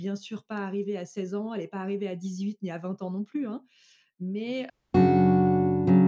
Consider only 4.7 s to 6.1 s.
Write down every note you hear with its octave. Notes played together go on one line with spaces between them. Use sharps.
F#2 C#3 F#3 D4 F#4
C#3 F#3